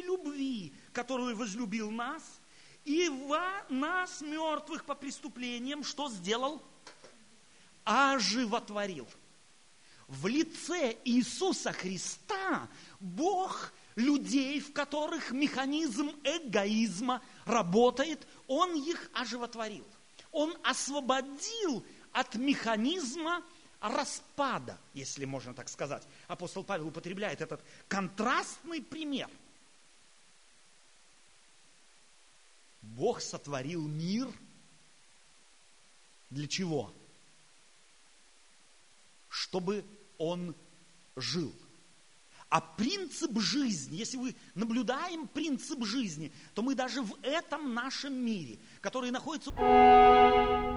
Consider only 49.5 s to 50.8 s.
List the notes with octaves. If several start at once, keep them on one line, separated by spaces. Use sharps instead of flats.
B3 G#4